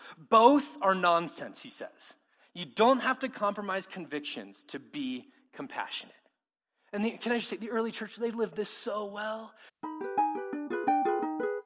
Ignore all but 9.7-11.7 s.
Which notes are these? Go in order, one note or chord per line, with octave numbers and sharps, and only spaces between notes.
D#4 B5
G4 B4
D#4 G#5
G4 B4
D4
F4 G#4 B4
D4 G5
F4 G#4 B4
D#4
G#4 B4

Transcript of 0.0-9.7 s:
Both are nonsense, he says. You don't have to compromise convictions to be compassionate. And the, can I just say, the early church, they lived this so well.